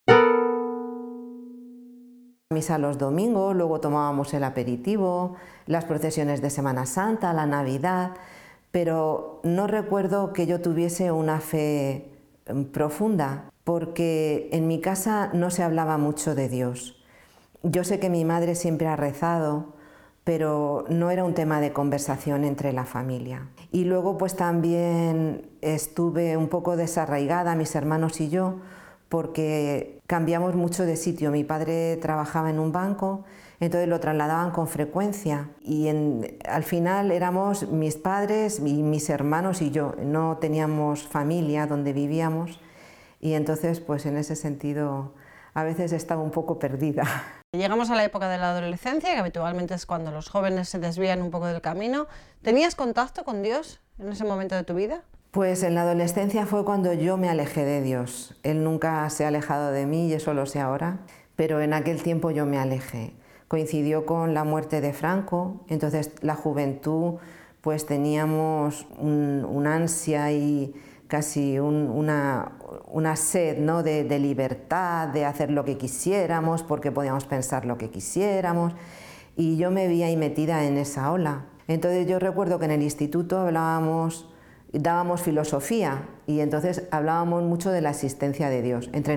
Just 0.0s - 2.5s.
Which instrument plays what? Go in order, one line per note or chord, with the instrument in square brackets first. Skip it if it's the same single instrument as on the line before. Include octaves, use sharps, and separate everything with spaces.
[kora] B3 A4 A#4 F#5